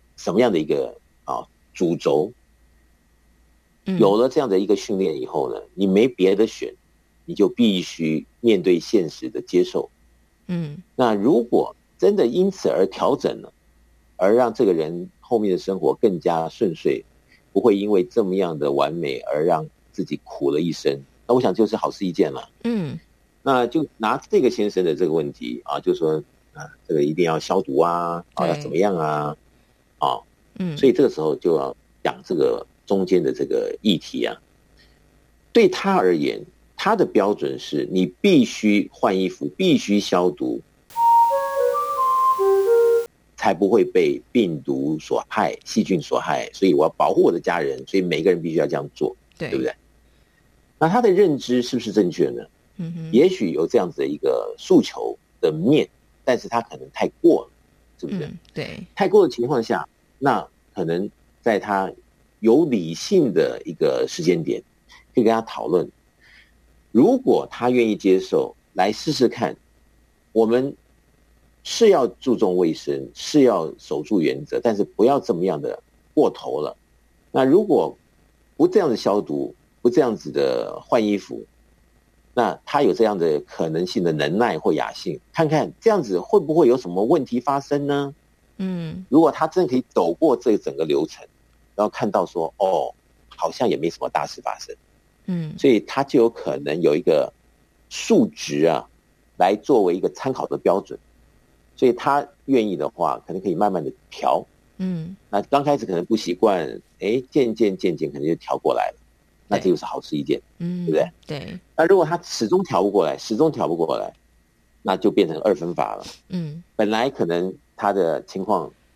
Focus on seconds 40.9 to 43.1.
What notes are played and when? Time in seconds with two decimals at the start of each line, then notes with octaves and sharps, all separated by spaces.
40.97 A#5
41.30 C#5
41.58 B4
41.73 D6
41.97 C6
42.39 G4
42.66 A#4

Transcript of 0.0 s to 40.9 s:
什么样的一个啊主轴，有了这样的一个训练以后呢，你没别的选。你就必须面对现实的接受，嗯，那如果真的因此而调整了，而让这个人后面的生活更加顺遂，不会因为这么样的完美而让自己苦了一生，那我想就是好事一件了，嗯，那就拿这个先生的这个问题啊，就说啊，这个一定要消毒啊，啊，要怎么样啊，啊，嗯，所以这个时候就要讲这个中间的这个议题啊，对他而言。他的标准是你必须换衣服，必须消毒，